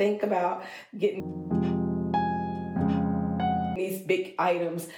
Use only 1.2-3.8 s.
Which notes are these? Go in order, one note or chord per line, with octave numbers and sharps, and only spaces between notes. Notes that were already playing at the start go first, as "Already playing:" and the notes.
Already playing: F2 D#3 F#3
F2 C3 F3 G#3
G#5
F2 C#3 G#3
F#5